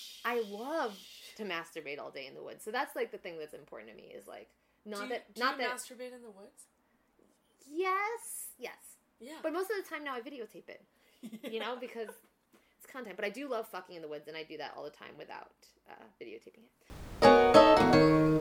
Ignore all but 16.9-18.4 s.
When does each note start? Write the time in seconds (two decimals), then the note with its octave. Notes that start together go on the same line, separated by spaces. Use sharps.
17.22 B3 F#4 G#4 A#4 C#5 D#5
17.54 D#4 A4 C#5 D#5 E5
17.77 E2 A#3 F#4
17.93 D#3 C#5